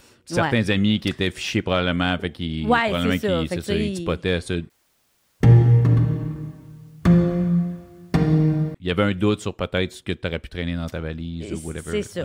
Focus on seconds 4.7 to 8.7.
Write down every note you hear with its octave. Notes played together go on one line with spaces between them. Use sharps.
A#2
D3
D#3
F3
D#3